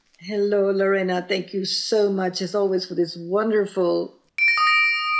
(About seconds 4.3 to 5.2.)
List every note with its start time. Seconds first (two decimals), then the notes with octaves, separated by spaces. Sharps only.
4.38 D7
4.48 A#6
4.57 D#6
4.67 A#6